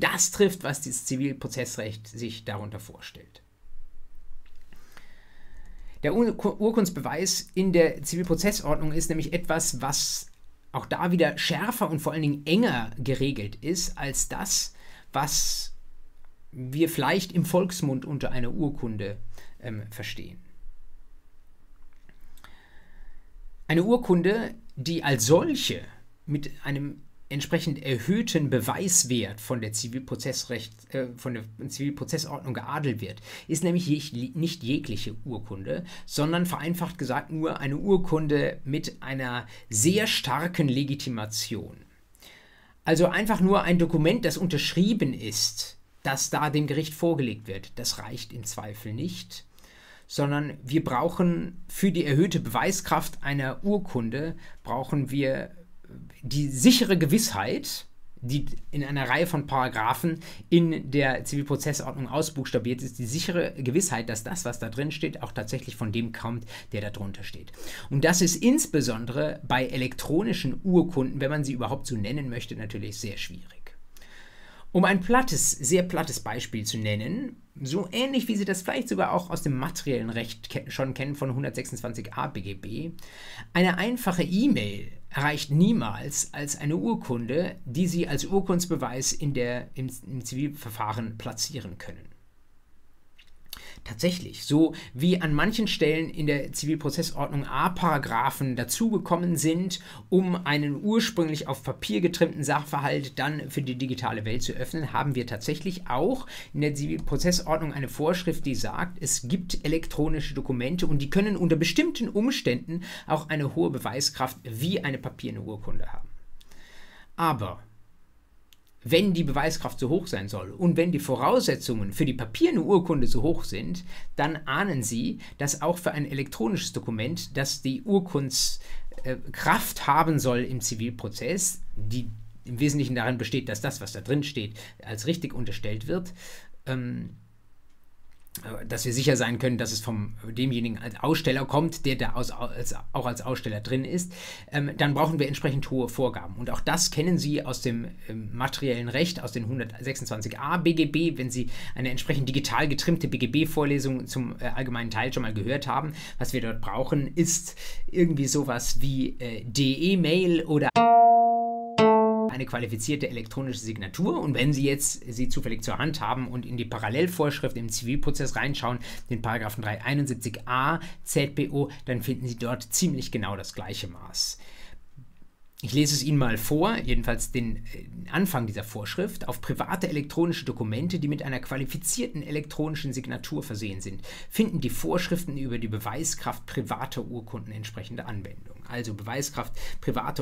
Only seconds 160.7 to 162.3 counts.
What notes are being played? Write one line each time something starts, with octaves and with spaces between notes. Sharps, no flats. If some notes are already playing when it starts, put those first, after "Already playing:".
A#3
A3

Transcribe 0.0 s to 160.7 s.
das trifft, was das Zivilprozessrecht sich darunter vorstellt. Der Ur Urkundsbeweis in der Zivilprozessordnung ist nämlich etwas, was auch da wieder schärfer und vor allen Dingen enger geregelt ist als das, was wir vielleicht im Volksmund unter einer Urkunde ähm, verstehen. Eine Urkunde, die als solche mit einem entsprechend erhöhten Beweiswert von der, Zivilprozessrecht, äh, von der Zivilprozessordnung geadelt wird, ist nämlich nicht jegliche Urkunde, sondern vereinfacht gesagt nur eine Urkunde mit einer sehr starken Legitimation. Also einfach nur ein Dokument, das unterschrieben ist, das da dem Gericht vorgelegt wird. Das reicht im Zweifel nicht, sondern wir brauchen für die erhöhte Beweiskraft einer Urkunde, brauchen wir die sichere Gewissheit, die in einer Reihe von Paragraphen in der Zivilprozessordnung ausbuchstabiert ist, die sichere Gewissheit, dass das, was da drin steht, auch tatsächlich von dem kommt, der da drunter steht. Und das ist insbesondere bei elektronischen Urkunden, wenn man sie überhaupt so nennen möchte, natürlich sehr schwierig. Um ein plattes, sehr plattes Beispiel zu nennen, so ähnlich wie Sie das vielleicht sogar auch aus dem materiellen Recht schon kennen von 126a BGB, eine einfache E-Mail erreicht niemals als eine Urkunde, die Sie als Urkundsbeweis in der, im, im Zivilverfahren platzieren können. Tatsächlich, so wie an manchen Stellen in der Zivilprozessordnung A-Paragraphen dazugekommen sind, um einen ursprünglich auf Papier getrimmten Sachverhalt dann für die digitale Welt zu öffnen, haben wir tatsächlich auch in der Zivilprozessordnung eine Vorschrift, die sagt, es gibt elektronische Dokumente und die können unter bestimmten Umständen auch eine hohe Beweiskraft wie eine papierne Urkunde haben. Aber wenn die Beweiskraft so hoch sein soll und wenn die Voraussetzungen für die papierne Urkunde so hoch sind, dann ahnen Sie, dass auch für ein elektronisches Dokument, das die Urkundskraft haben soll im Zivilprozess, die im Wesentlichen darin besteht, dass das, was da drin steht, als richtig unterstellt wird, ähm, dass wir sicher sein können, dass es von demjenigen als Aussteller kommt, der da aus, als, auch als Aussteller drin ist, ähm, dann brauchen wir entsprechend hohe Vorgaben. Und auch das kennen Sie aus dem ähm, materiellen Recht, aus den 126a BGB, wenn Sie eine entsprechend digital getrimmte BGB-Vorlesung zum äh, allgemeinen Teil schon mal gehört haben. Was wir dort brauchen, ist irgendwie sowas wie äh, DE-Mail oder